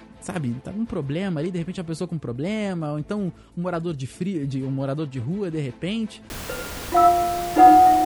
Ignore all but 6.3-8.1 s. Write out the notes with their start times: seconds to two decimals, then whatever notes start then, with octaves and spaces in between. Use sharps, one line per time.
6.50 B4
6.92 F4 F5 E6
7.56 D#4 F4 B4 D#5 F#5 D#6
7.86 E5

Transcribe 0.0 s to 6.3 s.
sabe, tá um problema ali, de repente a pessoa com um problema, ou então um morador de frio, de um morador de rua, de repente.